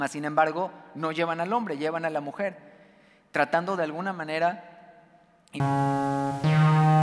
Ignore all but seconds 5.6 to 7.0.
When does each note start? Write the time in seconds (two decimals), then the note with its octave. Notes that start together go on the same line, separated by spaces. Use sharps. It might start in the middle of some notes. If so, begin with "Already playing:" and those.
Already playing: C#3
6.44 D#3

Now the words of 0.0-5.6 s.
más sin embargo, no llevan al hombre, llevan a la mujer, tratando de alguna manera y